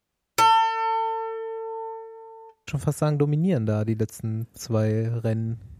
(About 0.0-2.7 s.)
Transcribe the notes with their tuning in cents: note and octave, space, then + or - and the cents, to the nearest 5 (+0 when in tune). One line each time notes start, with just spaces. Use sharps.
A4 +35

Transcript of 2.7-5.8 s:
schon fast sagen, dominieren da die letzten zwei Rennen.